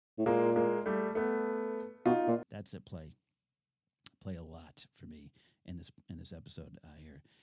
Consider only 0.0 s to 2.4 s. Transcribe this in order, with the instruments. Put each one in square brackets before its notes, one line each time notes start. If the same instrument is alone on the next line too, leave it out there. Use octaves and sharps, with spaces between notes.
[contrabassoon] A2
[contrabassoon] A#2 [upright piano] G#3 A#3
[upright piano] G#3 A#3
G3 A3
A3 B3
[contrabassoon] B2 [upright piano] D#4 F4
[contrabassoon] A#2